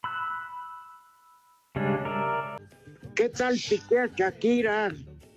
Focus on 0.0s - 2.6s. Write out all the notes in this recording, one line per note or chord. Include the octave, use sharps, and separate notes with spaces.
B5 E6 F#6
C#3 G3 G#3 C#4 D4
A#4 D5 E5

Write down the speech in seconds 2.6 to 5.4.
¿Qué tal Piqué Shakira?